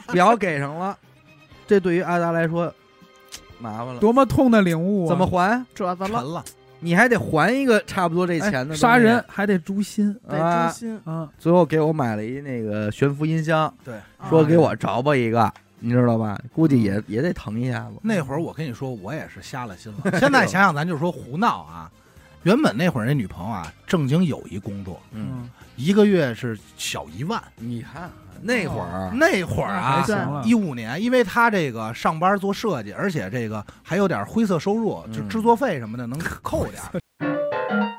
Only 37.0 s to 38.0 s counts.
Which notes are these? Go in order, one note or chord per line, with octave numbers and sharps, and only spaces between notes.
D#3 D4 E4 F4 C5 C#5
D5
G#4 B4 C5 D#5 A5
G#3 A#4 B4 D#5 F5 F#5
A#5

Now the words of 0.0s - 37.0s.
表给上了，这对于阿达来说麻烦了，多么痛的领悟啊！怎么还？沉褶子了，了，你还得还一个差不多这哎钱的、杀人还得诛心得啊诛！心，啊？最后给我买了一那个悬浮音箱，对，说给我找吧一个，你知道吧？估计也也得疼一下子。那会儿我跟你说，我也是瞎了心了。现在想想，咱就说胡闹啊。原本那会儿那女朋友啊，正经有一工作，嗯，一个月是小一万。你看那会儿，那会儿啊，一五年，因为他这个上班做设计，而且这个还有点灰色收入，嗯就制作费什么的能扣点儿。